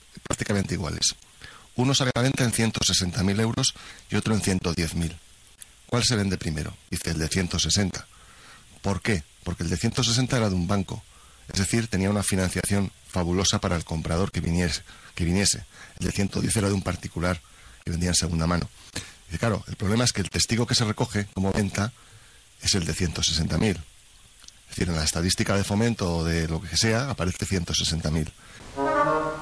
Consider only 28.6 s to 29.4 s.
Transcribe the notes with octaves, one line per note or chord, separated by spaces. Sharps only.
C#3
D#4
D4
D#3